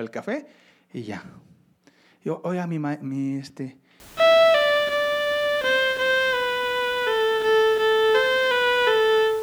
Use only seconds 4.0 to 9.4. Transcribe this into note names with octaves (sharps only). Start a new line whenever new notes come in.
E5
D5
D5
C5
C5
B4
A4
A4
A4
C5
B4
A4